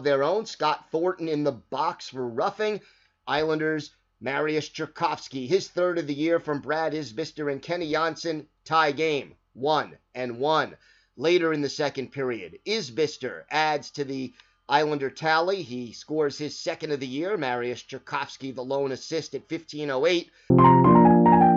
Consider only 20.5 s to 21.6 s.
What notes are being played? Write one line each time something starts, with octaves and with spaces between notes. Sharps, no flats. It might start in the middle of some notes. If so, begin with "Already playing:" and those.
Already playing: C3 F3 C4
C6
A#5
F3 A#3 D4 C6
A#5
G#5
A#5
G#5
G5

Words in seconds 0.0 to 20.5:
their own. Scott Thornton in the box for roughing. Islanders, Marius Czerkawski, his third of the year from Brad Isbister and Kenny Jonsson, tie game, one and one. Later in the second period, Isbister adds to the Islander tally. He scores his second of the year. Marius Czerkawski, the lone assist at 15.08.